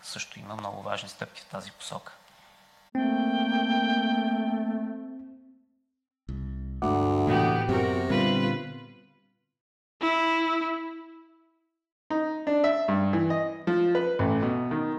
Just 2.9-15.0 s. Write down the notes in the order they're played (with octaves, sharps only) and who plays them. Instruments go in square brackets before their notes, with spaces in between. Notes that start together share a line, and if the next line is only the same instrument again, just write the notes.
[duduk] A3 [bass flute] A#3 [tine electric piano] C4 [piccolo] G5
[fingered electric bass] C2
[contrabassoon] D2 [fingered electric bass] G2 G#3 A3 [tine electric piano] E5 F#5 D6
[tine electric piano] A2 [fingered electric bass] C3 E3 A#3 [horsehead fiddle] B3 G4
[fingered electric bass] F#2 F#3 B3 [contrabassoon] C3 [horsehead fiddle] F#4 A#4
[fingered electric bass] A#2 D3 B3 [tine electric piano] G3 C4 [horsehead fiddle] F4 B4
[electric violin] E4
[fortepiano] D#4
D4
E5
G2
E3
D#5
F3
B4
A1
B2
D#3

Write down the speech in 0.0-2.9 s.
Също има много важни стъпки в тази посока.